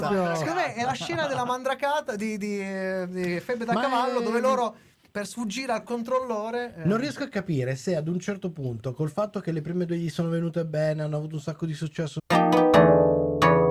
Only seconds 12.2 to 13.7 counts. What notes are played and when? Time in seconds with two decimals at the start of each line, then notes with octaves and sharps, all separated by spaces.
12.30 F3 A#3 D#4 G4
12.52 B3 G4
12.74 E2 D3 A3 G#4 D#5
13.42 E2 C#3 B3 C#5